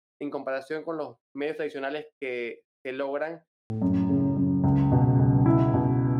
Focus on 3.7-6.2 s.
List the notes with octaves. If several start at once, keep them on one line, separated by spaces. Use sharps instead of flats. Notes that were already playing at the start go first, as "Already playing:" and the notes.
Already playing: A2
F#2
C#3
F#2
C#2
B2
C#2
E4
B2